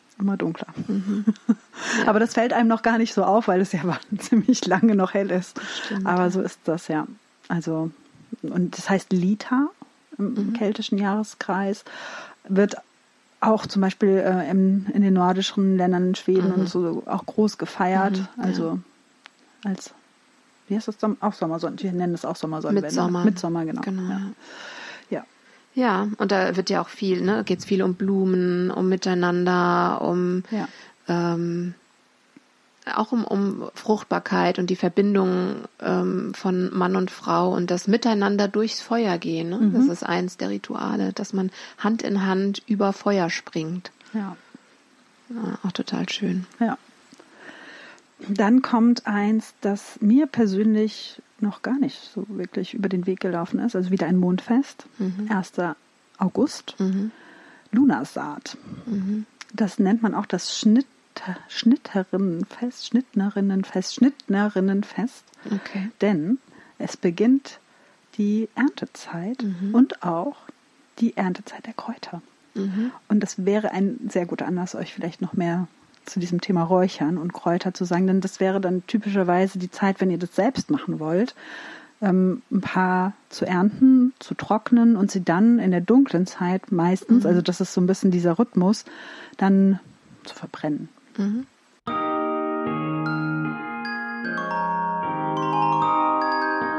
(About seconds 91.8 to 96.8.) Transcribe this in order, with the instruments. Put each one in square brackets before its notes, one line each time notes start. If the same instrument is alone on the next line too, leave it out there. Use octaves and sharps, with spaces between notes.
[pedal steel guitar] A#3 D#4 G4 A#4 [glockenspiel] D#6
[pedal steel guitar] D#3 A#3 C#4 G#4 C#5
[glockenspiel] F6
[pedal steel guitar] A#3 F4 G#4
[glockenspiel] G#6
[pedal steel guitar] F3 G#3 C#4 [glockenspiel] G6
[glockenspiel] C#6
A#5
[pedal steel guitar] D#3 G#3 C4 G4 A#4
[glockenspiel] C6
A#5
G#5
A#5
C#6
[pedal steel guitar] C4 D#4 G4 A#4 [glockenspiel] D#6
[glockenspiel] G#6
G#6
G6
[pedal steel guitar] A#3 D#4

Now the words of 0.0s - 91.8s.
immer dunkler. Aber das fällt einem noch gar nicht so auf, weil es ja ziemlich lange noch hell ist. Stimmt, Aber ja. so ist das ja. Also, und das heißt Lita im Mhm. keltischen Jahreskreis wird auch zum Beispiel äh, im, in den nordischen Ländern, in Schweden und so auch groß gefeiert. Mhm, ja. Also als, wie heißt das? Auch Sommersonnen. Wir nennen es auch Sommersonnenwende. Mitsommer. Mitsommer, genau. Genau, Ja. ja. ja. Ja, und da wird ja auch viel, ne? Geht es viel um Blumen, um Miteinander, um Ja. ähm, auch um, um Fruchtbarkeit und die Verbindung ähm, von Mann und Frau und das Miteinander durchs Feuer gehen. Ne? Das ist eins der Rituale, dass man Hand in Hand über Feuer springt. ja. Ja, auch total schön. Ja. Dann kommt eins, das mir persönlich noch gar nicht so wirklich über den Weg gelaufen ist. Also wieder ein Mondfest. 1. August. Mhm. Lunasaat. Das nennt man auch das Schnitt, Schnitterinnenfest, Schnittnerinnenfest, Schnittnerinnenfest. Okay. Denn es beginnt die Erntezeit und auch die Erntezeit der Kräuter. Mhm. Und das wäre ein sehr guter Anlass, euch vielleicht noch mehr zu diesem Thema Räuchern und Kräuter zu sagen, denn das wäre dann typischerweise die Zeit, wenn ihr das selbst machen wollt, ähm, ein paar zu ernten, zu trocknen und sie dann in der dunklen Zeit meistens, also das ist so ein bisschen dieser Rhythmus, dann zu verbrennen. Mhm.